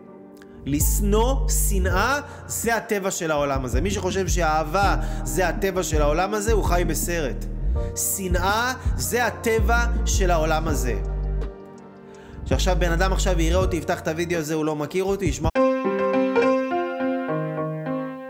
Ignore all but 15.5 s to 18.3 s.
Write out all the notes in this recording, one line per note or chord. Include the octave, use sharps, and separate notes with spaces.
C4 C5
G3
C5
C4
A#4
C4 C5
F4
C4
D#3
D#3
C4